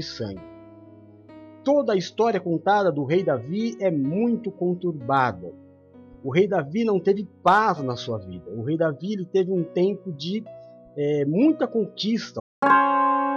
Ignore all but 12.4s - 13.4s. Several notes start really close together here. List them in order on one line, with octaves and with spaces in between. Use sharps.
C#4 C#5 C5